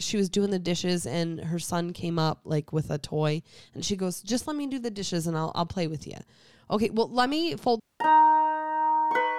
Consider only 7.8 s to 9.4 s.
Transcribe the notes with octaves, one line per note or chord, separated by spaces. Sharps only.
D#4 A#5
B4 C#6